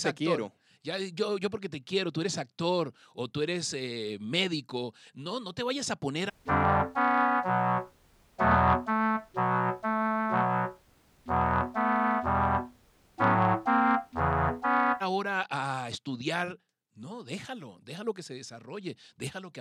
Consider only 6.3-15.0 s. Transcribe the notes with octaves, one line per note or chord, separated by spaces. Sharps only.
F2 D3 G3 C4 D4
B3 C#4
B2 F#3
E2 B2 F#3 A3 B3
A3
B2 F#3
A3
B2 F#3
E2 B2 F#3
A3 B3
E2 B2 G3
A2 F#3 B3 C#4
A#3 C4
E2 C#3 E3
B3 C#4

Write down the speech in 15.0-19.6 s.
ahora a estudiar. No, déjalo, déjalo que se desarrolle, déjalo que